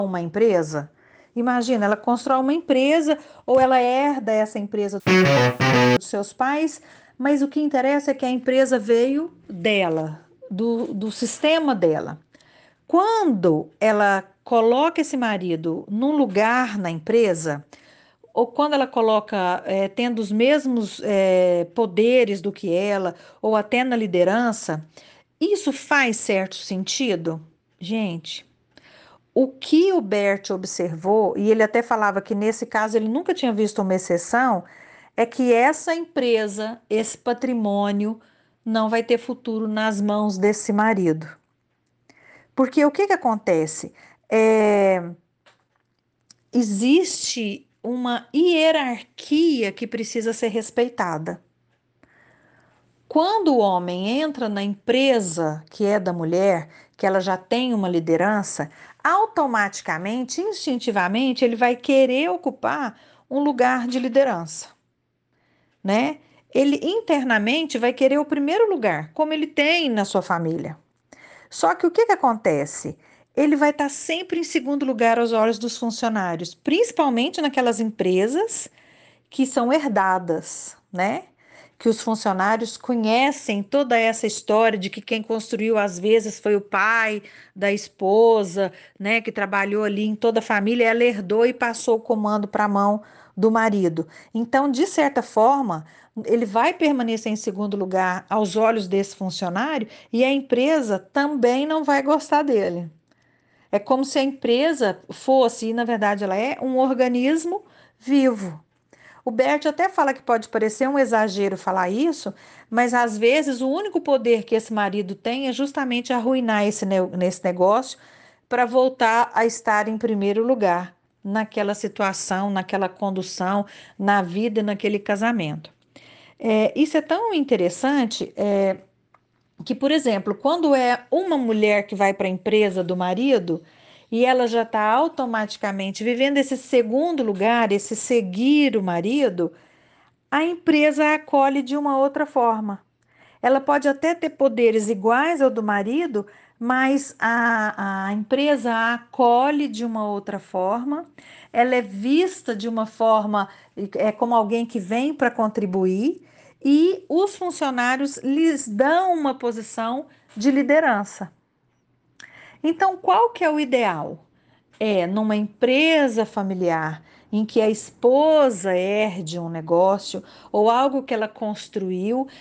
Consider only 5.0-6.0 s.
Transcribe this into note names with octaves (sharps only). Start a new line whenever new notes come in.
F#3
C#3
B2
C3
B2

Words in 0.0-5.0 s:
uma empresa, Imagina, ela constrói uma empresa ou ela herda essa empresa